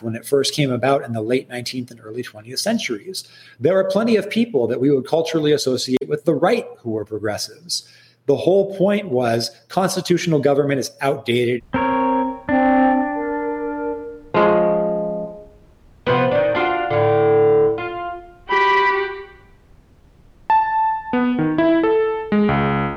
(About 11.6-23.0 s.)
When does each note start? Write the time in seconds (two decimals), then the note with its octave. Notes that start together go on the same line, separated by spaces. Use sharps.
11.74 C4 A#4 C#5
12.49 C4 D4
13.16 A#4
14.34 F3 G#3 C#4
16.07 C3 F3 B3
16.31 D#3 D4
16.55 D4 F4 F#4
16.90 A2 D3
17.78 F4
18.50 F#4 G4 B5
20.50 A5
21.13 B3
21.38 D#3
21.58 E4
21.83 A4
22.32 G#3
22.49 C#2